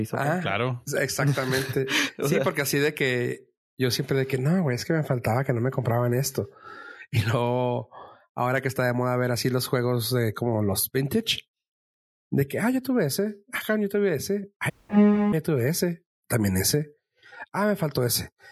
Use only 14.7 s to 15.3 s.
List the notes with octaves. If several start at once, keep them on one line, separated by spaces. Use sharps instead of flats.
G#3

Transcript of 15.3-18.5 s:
yo tuve ese, también ese, ah, me faltó ese,